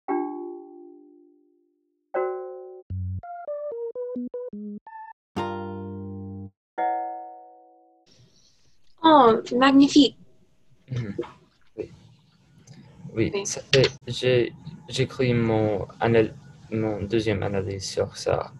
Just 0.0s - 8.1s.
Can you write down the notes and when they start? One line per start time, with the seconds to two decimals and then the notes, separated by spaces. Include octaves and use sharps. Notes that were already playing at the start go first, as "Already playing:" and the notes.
0.08 D4 F4 G4 G5
2.14 F#4 A#4 C5 D5 G5
2.90 F#2
3.23 F5
3.48 D5
3.72 A#4
3.95 B4
4.16 B3
4.34 B4
4.53 G#3
4.87 A5
5.36 G2 F4 A#4
6.78 E4 B4 C#5 D#5 F#5 G5